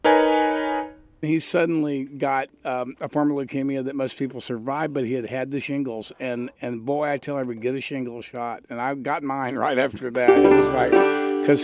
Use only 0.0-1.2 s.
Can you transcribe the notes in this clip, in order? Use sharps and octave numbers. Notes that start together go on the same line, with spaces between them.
D#4 A#4 B4 C#5 G#5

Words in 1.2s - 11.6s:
he suddenly got um, a form of leukemia that most people survive, but he had had the shingles. And, and boy, I tell everybody, get a shingle shot. And I got mine right after that. It was like, because